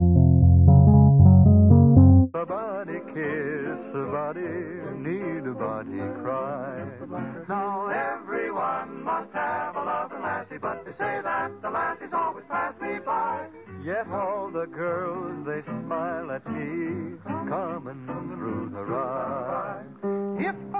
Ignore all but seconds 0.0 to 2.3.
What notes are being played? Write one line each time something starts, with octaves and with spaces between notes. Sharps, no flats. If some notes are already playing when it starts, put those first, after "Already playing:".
Already playing: F2 F3
C3
F2
C#3 F#3
G#3
C#3
F#2
F#3
F#2 G#3
C#3 A#3
F#2 C4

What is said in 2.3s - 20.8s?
a body kiss a body, need a body cry. Now everyone must have a loving lassie, but they say that the lassies always pass me by. Yet all the girls they smile at me, coming through the rye. A